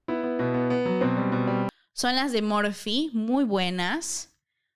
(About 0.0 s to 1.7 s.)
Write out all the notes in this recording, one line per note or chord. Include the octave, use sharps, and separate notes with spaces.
B3 E4
B3
B2
B3
B3
F#3
B2 C4
G3
B2
G3